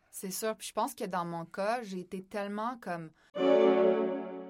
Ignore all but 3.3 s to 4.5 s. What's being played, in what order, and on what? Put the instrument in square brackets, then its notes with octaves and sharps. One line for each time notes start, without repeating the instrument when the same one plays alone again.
[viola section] F#3 A3 C#4 D5